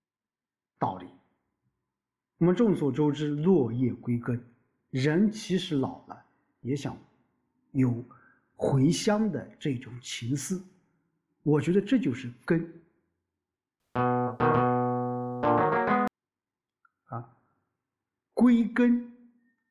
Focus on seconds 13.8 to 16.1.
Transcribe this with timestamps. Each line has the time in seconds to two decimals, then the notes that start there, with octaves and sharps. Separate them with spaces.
13.96 B2
14.40 B2 D#3
14.54 B2
15.43 A#2 D3
15.57 D#3 F#3
15.72 F#3 A#3
15.87 G#3 B3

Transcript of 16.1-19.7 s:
啊，归根